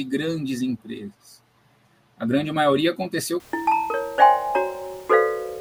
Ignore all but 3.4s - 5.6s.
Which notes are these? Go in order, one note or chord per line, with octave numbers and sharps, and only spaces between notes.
E4
A5 A#5
A#4 C#5
C5 D5 E5 G5 G#5 C6
F#4 C#5 A#5
F#4 A4 B4 C5 D5 F5